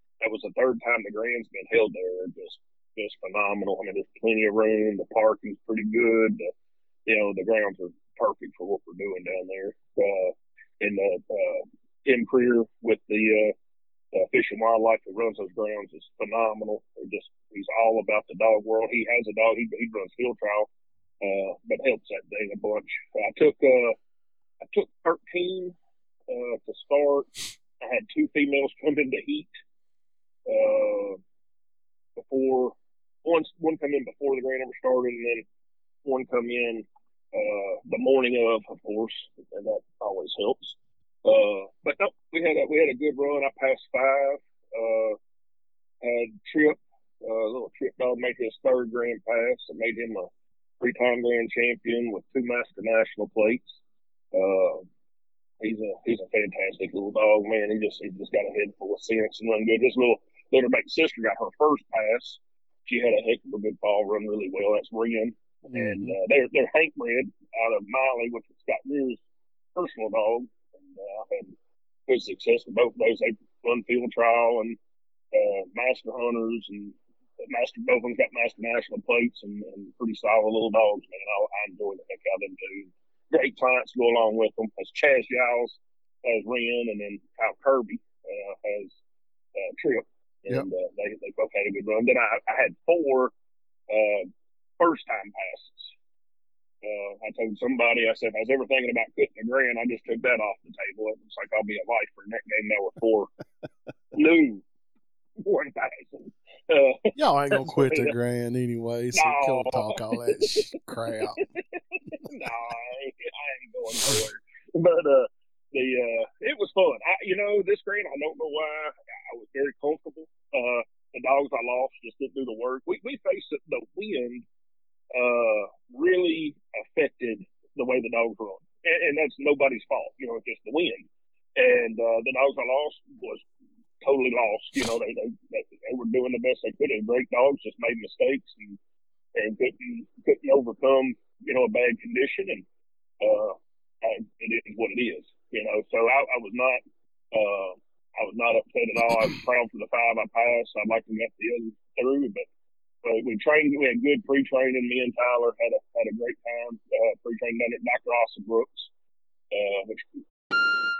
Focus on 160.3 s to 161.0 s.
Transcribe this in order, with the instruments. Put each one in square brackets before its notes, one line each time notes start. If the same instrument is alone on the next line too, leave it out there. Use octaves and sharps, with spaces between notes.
[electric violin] F6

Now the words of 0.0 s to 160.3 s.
That was the third time the Grand's been held there. Just just phenomenal. I mean, there's plenty of room. The parking's pretty good. The, you know, the grounds are perfect for what we're doing down there. Uh, and uh, uh, Tim Creer with the uh, uh, Fish and Wildlife that runs those grounds is phenomenal. They're just he's all about the dog world. He has a dog. He, he runs field trial, uh, but helps that thing a bunch. I took uh, I took 13 uh, to start. I had two females come into heat uh, before one one come in before the grand ever started, and then one come in uh, the morning of, of course, and that always helps. Uh, but no, we had a we had a good run. I passed five. Uh, had Trip, uh, little Trip dog, made his third grand pass. I made him a three-time grand champion with two Master National plates. Uh, he's a he's a fantastic little dog, man. He just he just got a head full of sense and run good. His little little big sister got her first pass she had a heck of a good fall, run really well. That's Ren. Mm-hmm. And uh, they're, they're Hank bred out of Miley, which is Scott Greer's personal dog. And uh, I had good success with both of those. They run field trial and uh, master hunters and master both of them got master national plates and, and pretty solid little dogs, man. I, I enjoy the heck out of them too. Great clients go along with them. As Chaz Giles has Ren, and then Kyle Kirby uh, has uh, Trip and yep. uh, they they both had a good run. Then I, I had four uh, first time passes. Uh, I told somebody, I said, if I was ever thinking about quitting the grand, I just took that off the table. It was like I'll be a lifer in that game now with four new thousand. Uh, Y'all ain't gonna quit the grand anyway, so no. talk all that crap. no, I ain't, I ain't going nowhere. But uh, the uh, it was fun. I, you know, this grand, I don't know why. I was very comfortable. Uh, the dogs I lost just didn't do the work. We we faced the wind uh, really affected the way the dogs run, and, and that's nobody's fault. You know, it's just the wind. And uh, the dogs I lost was totally lost. You know, they they they were doing the best they could. They great dogs, just made mistakes and and couldn't couldn't overcome you know a bad condition and uh, it is what it is. You know, so I, I was not, uh, I was not upset at all. I was proud for the five I passed. I'd like to get the others through, but but we trained. We had good pre-training. Me and Tyler had a had a great time uh, pre-training at Dr. Austin Brooks, uh, which.